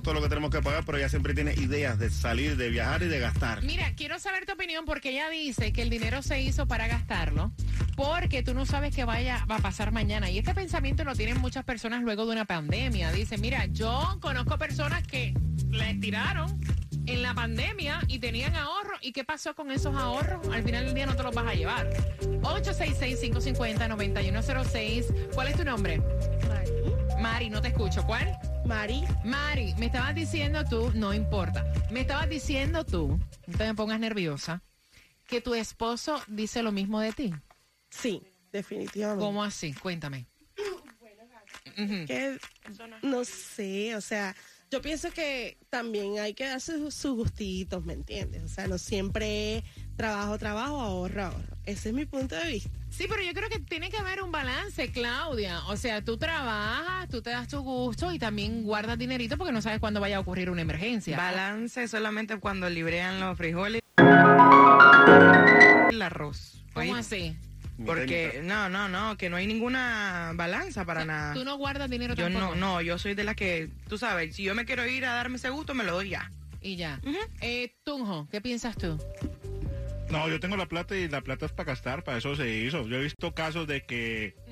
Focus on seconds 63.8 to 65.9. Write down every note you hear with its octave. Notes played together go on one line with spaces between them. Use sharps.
C#2 C#3 F3 G#6
F#6
D#6
B5
C#6
D#6
F6
G#6
G#2 F3 A#3 C#4 F#6
F#6
A#6
B6
B6